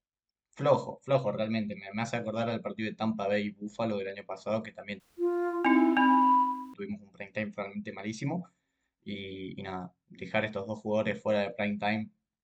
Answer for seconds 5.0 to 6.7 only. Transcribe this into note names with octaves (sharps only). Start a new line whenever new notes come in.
F4
C4 D#4 E4
C4 B5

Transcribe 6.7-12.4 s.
tuvimos un prime time realmente malísimo. Y, y nada, dejar estos dos jugadores fuera de prime time